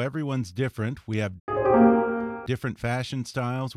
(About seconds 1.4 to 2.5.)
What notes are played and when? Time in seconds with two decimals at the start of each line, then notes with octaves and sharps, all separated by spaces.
1.48 G#4
1.57 C5
1.65 G4
1.74 A#3